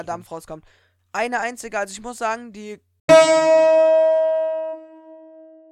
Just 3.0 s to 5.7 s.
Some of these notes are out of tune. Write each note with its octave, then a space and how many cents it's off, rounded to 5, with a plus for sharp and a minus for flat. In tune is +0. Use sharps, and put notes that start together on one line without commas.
D#4 +45